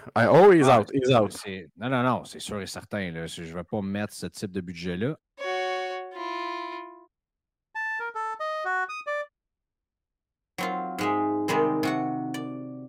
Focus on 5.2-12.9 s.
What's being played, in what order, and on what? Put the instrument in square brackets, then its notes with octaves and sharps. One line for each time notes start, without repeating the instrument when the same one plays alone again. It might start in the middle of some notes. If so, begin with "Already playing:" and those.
[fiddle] F#4 C#5
E4 F4
[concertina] A5
A#4
A4
D#5
F#4
D#6
D5
[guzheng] F#3 C4 F4
G#2 G#3 E5
C3 D#3 G3 G#3 C4
C3 F#4 F#5
D5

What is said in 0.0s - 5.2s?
Oh, he's out, he's out. Non, non, non, c'est sûr et certain. Je ne vais pas mettre ce type de budget-là.